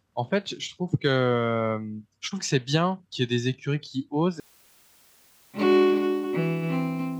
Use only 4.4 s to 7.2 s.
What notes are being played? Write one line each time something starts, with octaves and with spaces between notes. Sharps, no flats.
G#3 D4 F#4
F#4
E3
C4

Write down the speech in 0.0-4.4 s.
en fait, je trouve que je trouve que c'est bien qu'il y ait des écuries qui osent